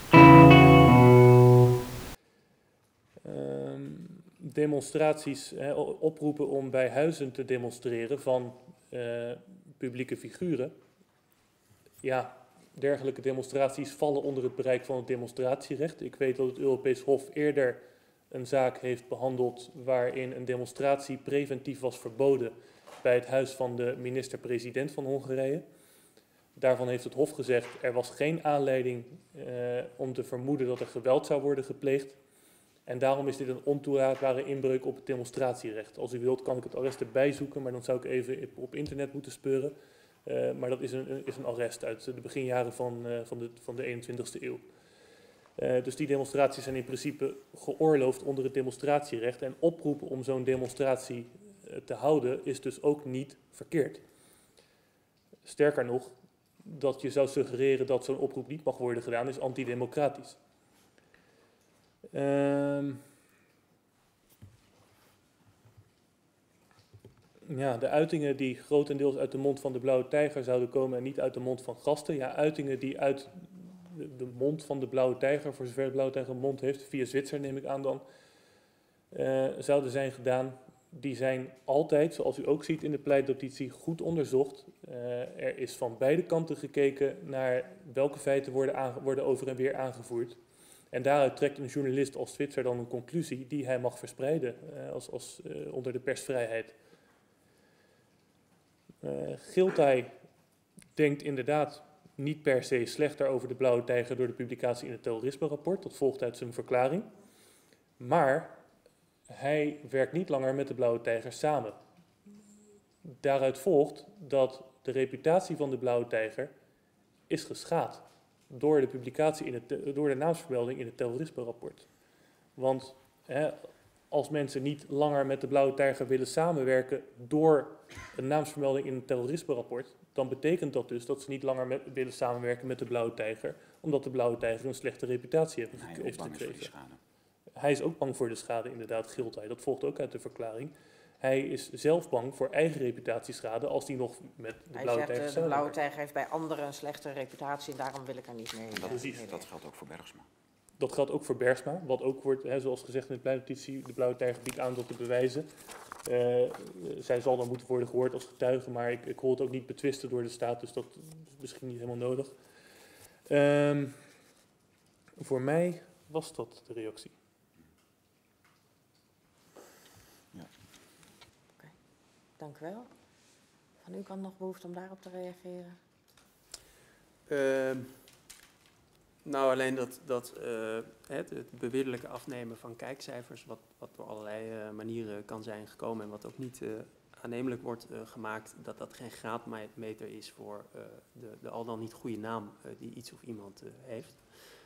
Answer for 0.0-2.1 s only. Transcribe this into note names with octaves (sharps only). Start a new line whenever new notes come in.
E2 C#3 E3 E4
F#4
B2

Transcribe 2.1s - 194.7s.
Uh, demonstraties, hè, oproepen om bij huizen te demonstreren van uh, publieke figuren. Ja, dergelijke demonstraties vallen onder het bereik van het demonstratierecht. Ik weet dat het Europees Hof eerder een zaak heeft behandeld waarin een demonstratie preventief was verboden bij het huis van de minister-president van Hongarije. Daarvan heeft het Hof gezegd er was geen aanleiding eh, om te vermoeden dat er geweld zou worden gepleegd. En daarom is dit een ontoelaatbare inbreuk op het demonstratierecht. Als u wilt kan ik het arrest erbij zoeken, maar dan zou ik even op internet moeten speuren. Uh, maar dat is een, is een arrest uit de beginjaren van, uh, van, de, van de 21ste eeuw. Uh, dus die demonstraties zijn in principe geoorloofd onder het demonstratierecht. En oproepen om zo'n demonstratie te houden is dus ook niet verkeerd. Sterker nog, dat je zou suggereren dat zo'n oproep niet mag worden gedaan, is antidemocratisch. Ehm ja, de uitingen die grotendeels uit de mond van de blauwe tijger zouden komen en niet uit de mond van gasten. Ja, uitingen die uit de, mond van de blauwe tijger, voor zover de blauwe tijger een mond heeft, via Zwitser neem ik aan dan, uh, zouden zijn gedaan. Die zijn altijd, zoals u ook ziet in de pleitnotitie, goed onderzocht. Uh, er is van beide kanten gekeken naar welke feiten worden, worden over en weer aangevoerd. En daaruit trekt een journalist als Zwitser dan een conclusie die hij mag verspreiden uh, als, als, onder de persvrijheid. Uh, Giltij denkt inderdaad niet per se slechter over de Blauwe Tijger door de publicatie in het terrorisme-rapport. Dat volgt uit zijn verklaring. Maar hij werkt niet langer met de Blauwe Tijger samen. Daaruit volgt dat de reputatie van de Blauwe Tijger is geschaad door de publicatie in het, door de naamsvermelding in het terrorisme-rapport. Want hè, als mensen niet langer met de Blauwe Tijger willen samenwerken door een naamsvermelding in het terrorisme-rapport, dan betekent dat dus dat ze niet langer met, willen samenwerken met de Blauwe Tijger, omdat de Blauwe Tijger een slechte reputatie heeft, Hij heeft gekregen. schade. Hij is ook bang voor de schade, inderdaad, gilt hij. Dat volgt ook uit de verklaring. Hij is zelf bang voor eigen reputatieschade als hij nog met de Hij Blauwe zegt, Tijger eh, de blauwe tijger heeft bij anderen een slechte reputatie en daarom wil ik er niet mee. En dat, dat geldt ook voor Bergsma. Dat geldt ook voor Bergsma, wat ook wordt, hè, zoals gezegd in de pleinnotitie, de Blauwe Tijger biedt aan dat te bewijzen. Eh, zij zal dan moeten worden gehoord als getuige, maar ik, ik hoor het ook niet betwisten door de staat, dus dat is misschien niet helemaal nodig. Ehm, voor mij was dat de reactie. Dank u wel. Van u kan nog behoefte om daarop te reageren? Ehm, nou, alleen dat, dat eh, het, het afnemen van kijkcijfers, wat, wat door allerlei eh, manieren kan zijn gekomen en wat ook niet eh, aannemelijk wordt gemaakt, dat dat geen graadmeter is voor eh, de, de al dan niet goede naam die iets of iemand heeft.